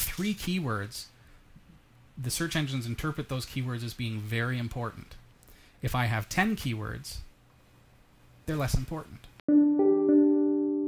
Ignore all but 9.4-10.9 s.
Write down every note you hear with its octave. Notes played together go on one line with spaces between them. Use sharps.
D4
G4
D4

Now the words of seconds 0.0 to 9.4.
3 keywords, the search engines interpret those keywords as being very important. If I have 10 keywords, they're less important